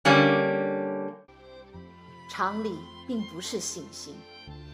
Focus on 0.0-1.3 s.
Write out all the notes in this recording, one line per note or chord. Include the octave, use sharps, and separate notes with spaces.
D3 G3 A#3 C#4